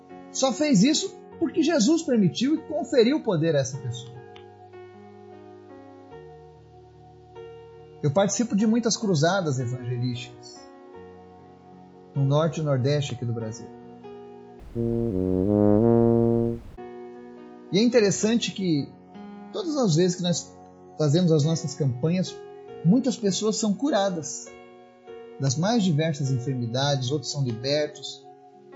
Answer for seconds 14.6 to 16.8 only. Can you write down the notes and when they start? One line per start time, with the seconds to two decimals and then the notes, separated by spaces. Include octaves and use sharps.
14.75 A#2
15.11 F#2
15.46 G#2
15.81 A#2